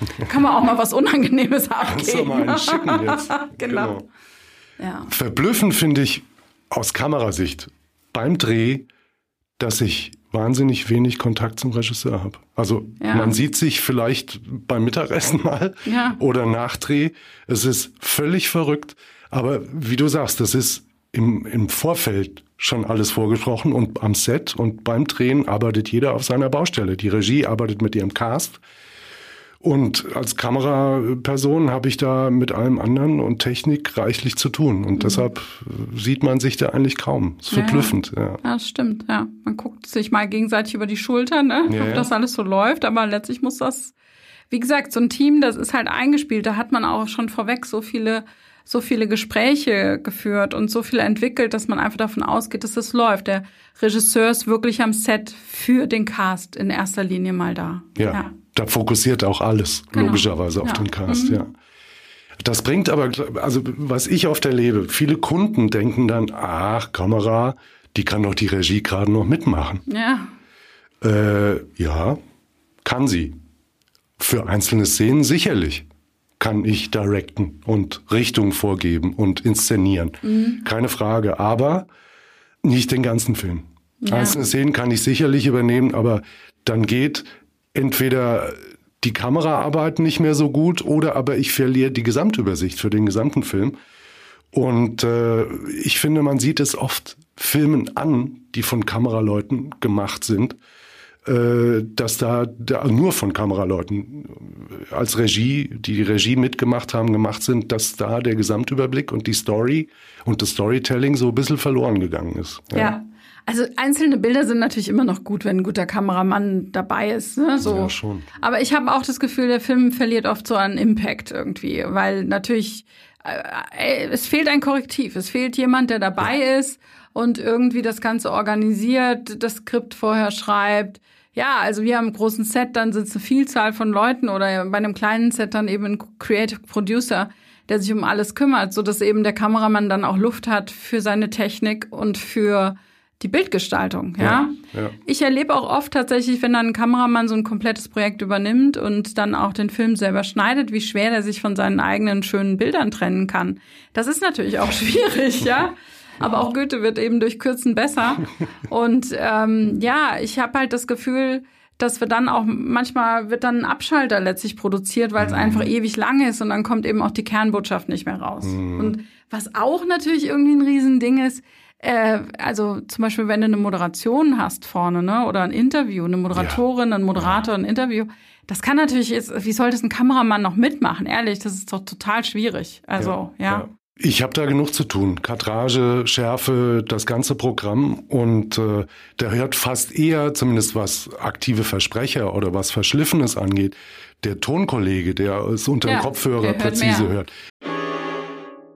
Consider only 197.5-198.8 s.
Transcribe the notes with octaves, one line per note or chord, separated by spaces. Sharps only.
E3 C#4 D4 G4 G#4 C#5